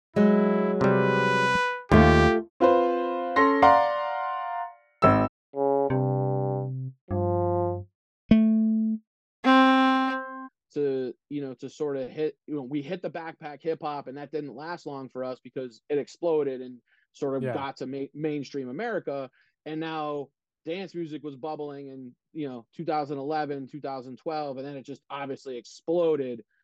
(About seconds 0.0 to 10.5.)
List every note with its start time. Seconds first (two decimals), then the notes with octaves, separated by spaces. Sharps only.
0.16 F#3 G#3 E4
0.81 C3 G3 B4
1.92 D#2 A3 F4 G4
2.60 C4 F4 B4 C5
3.36 C#4 A4 C6 A#6
3.62 D5 F5 F#5 A#5 C6
5.02 G#1 E6
5.56 C#3
5.90 G2 C3
7.11 G2 F3
8.31 A3
9.44 C4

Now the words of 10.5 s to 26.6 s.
to you know to sort of hit you know we hit the backpack hip hop and that didn't last long for us because it exploded and sort of yeah. got to ma- mainstream America. And now dance music was bubbling in you know 2011 2012 and then it just obviously exploded